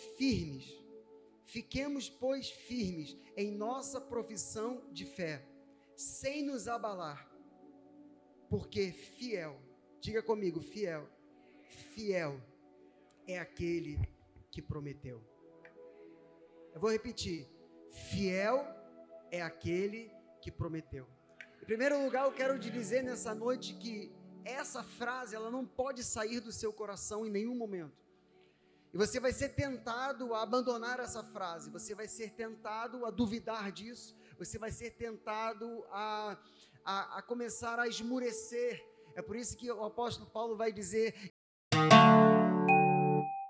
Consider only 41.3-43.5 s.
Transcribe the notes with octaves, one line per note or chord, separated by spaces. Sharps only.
D#3
D3 F#3 A3 E5 F5 C#6
G5 D#7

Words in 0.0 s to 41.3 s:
firmes, fiquemos, pois, firmes em nossa profissão de fé, sem nos abalar, porque fiel, diga comigo, fiel, fiel é aquele que prometeu. Eu vou repetir: fiel é aquele que prometeu. Em primeiro lugar, eu quero te dizer nessa noite que essa frase ela não pode sair do seu coração em nenhum momento. E você vai ser tentado a abandonar essa frase, você vai ser tentado a duvidar disso, você vai ser tentado a, a, a começar a esmurecer. É por isso que o apóstolo Paulo vai dizer: